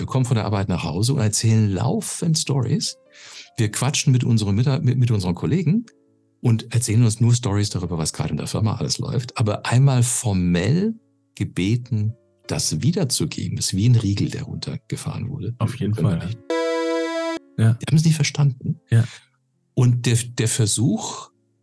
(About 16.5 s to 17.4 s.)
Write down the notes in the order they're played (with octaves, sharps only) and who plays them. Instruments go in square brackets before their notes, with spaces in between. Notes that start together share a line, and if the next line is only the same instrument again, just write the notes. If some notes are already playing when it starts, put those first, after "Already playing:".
Already playing: [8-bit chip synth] E4 [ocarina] B4
[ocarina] E5